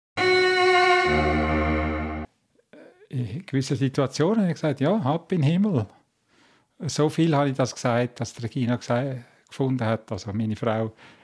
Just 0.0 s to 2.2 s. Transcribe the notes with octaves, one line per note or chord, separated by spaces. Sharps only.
F#4
D#2